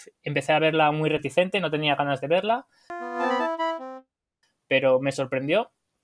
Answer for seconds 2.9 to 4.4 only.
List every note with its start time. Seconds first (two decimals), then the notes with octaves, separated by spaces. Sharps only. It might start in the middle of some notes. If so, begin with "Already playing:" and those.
Already playing: F4
3.00 B3
3.19 C4 A5
3.30 B5
3.39 E4 A5
3.58 E4 B5
3.79 C4